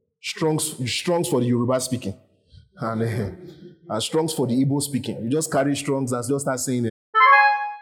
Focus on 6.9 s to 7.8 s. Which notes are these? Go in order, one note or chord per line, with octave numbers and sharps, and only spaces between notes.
A4
C6
C#5
G#5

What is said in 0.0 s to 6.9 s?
Strongs, Strongs for the Yoruba speaking, and, uh, Strongs for the Igbo speaking. You just carry Strongs and just start saying.